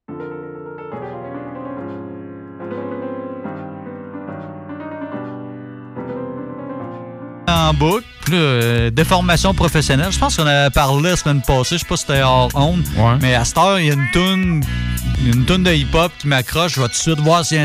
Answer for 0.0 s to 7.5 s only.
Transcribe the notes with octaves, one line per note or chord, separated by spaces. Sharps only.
F2 D3 F3 A4
A#4
A4
A#4
A4
A#4
A4
E2 B2 F#3 G#4
G4
F4
C#4
D4
C#4
C4
C#4
G#2 F3
G#2 F3 C4
B3
C#4
C4
B3
C4
G2 D#3 G3
B3
D4
G2 D#3 F#3
D4
D#4
D#4
D4
B2 G3 D4
F2 C3 E3 G3 B3
B3
C4
D4
C4
C#4
C4
A#2 F3
D4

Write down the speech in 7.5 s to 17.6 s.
en boucle. Là, euh, déformation professionnelle. Je pense qu'on avait parlé la semaine passée. Je sais pas si c'était hors honte. Mais à cette heure, il y a une toune. Une toune de hip-hop qui m'accroche, je vais tout de suite voir s'il y a